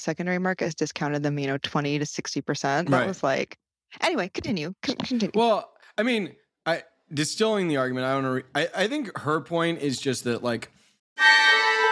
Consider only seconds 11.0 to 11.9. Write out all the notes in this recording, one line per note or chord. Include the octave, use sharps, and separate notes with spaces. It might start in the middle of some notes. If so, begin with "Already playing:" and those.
A5 D6 G6 A#6 B6 C#7
A4 B5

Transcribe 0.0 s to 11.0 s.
secondary market has discounted them, you know, 20 to 60%. That Right. was like, anyway, continue. Continue. Well, I mean, I distilling the argument. I don't know. I, I think her point is just that like